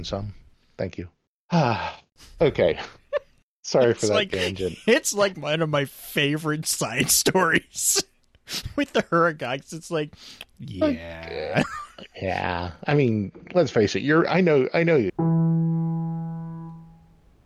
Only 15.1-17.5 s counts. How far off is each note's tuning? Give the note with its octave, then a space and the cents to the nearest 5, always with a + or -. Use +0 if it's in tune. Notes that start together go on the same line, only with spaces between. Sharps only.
E3 -5